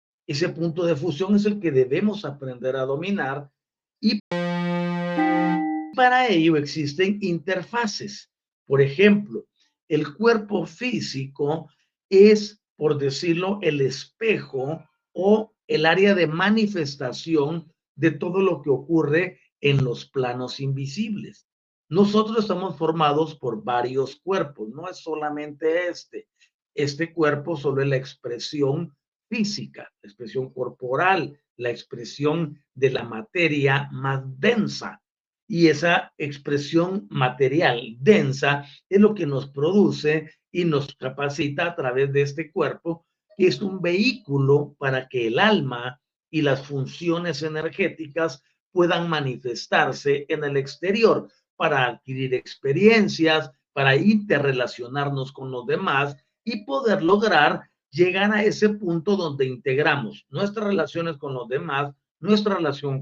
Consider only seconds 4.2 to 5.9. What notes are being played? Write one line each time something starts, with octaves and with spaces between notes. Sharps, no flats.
F3
D#4 G5 B6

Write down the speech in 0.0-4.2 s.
Ese punto de fusión es el que debemos aprender a dominar y